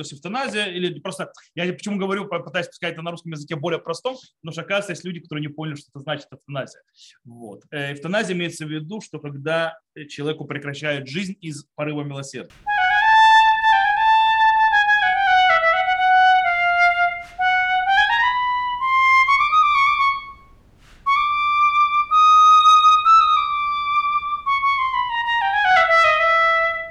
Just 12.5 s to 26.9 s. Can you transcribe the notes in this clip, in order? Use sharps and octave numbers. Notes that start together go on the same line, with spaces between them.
G#5
F#5
G#5
A5
A5
G5
G#5
A5
A5
G#5
G#5
F#5
G5
F#5
E5
E5
F#5
F#5
F#5
F5
F#5
G5
G#5
A#5
B5
C6
C#6
D6
D#6
D6
C#6
D6
C#6
C#6
D6
D#6
E6
D#6
D6
C#6
C#6
C6
B5
A#5
A#5
G5
G#5
F#5
E5
E5
D#5
E5